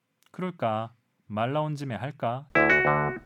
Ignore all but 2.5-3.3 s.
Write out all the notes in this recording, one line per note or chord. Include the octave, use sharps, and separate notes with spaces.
D2 D3 E4
F#4
D2 D3